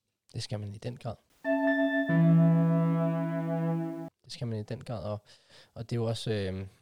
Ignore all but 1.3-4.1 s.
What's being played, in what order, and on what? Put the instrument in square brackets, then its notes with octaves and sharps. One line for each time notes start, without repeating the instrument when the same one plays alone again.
[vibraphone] C#4 E5 [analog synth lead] A5
[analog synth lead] A6
E3